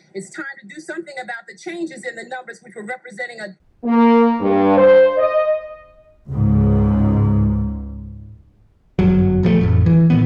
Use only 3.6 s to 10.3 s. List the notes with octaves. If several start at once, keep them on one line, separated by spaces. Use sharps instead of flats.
A#3
G2
C5
D#5
C#2 G#2
G1 F#2 F#3
D#1 F3 F#3 A3
A1 F2
E3
A#2 D#3 B3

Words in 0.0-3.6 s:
it's time to do something about the changes in the numbers, which were representing an